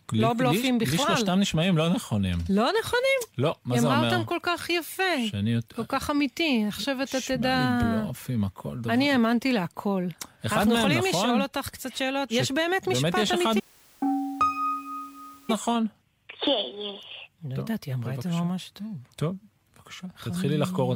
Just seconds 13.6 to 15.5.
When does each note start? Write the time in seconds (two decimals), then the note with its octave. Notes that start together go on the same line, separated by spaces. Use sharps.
14.02 C#4
14.41 D#6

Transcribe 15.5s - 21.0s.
נכון? כן, יש. לא יודעת, היא אמרה את זה. ממש טוב. טוב, בבקשה. תתחילי לחקור.